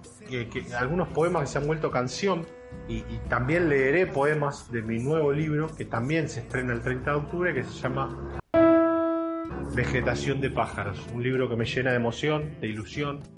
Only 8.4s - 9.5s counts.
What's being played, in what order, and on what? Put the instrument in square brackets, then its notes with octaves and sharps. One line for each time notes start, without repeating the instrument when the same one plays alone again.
[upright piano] E4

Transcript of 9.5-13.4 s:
Vegetación de pájaros, un libro que me llena de emoción, de ilusión,